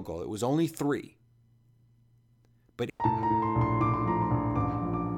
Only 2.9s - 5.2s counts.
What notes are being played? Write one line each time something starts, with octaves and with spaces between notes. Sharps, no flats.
A#5
A2 A5
A#5
A2
C6
A#1
C6
A2 D6
C6
F3 A#5
C6
A#1
A1 D6
F3
D6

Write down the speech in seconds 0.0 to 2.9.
goal. It was only 3. But